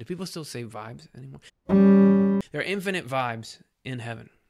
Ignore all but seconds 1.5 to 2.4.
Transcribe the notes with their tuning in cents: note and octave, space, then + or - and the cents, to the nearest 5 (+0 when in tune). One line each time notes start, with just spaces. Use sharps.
G3 +0 C#4 +0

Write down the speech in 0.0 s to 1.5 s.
Do people still say vibes anymore?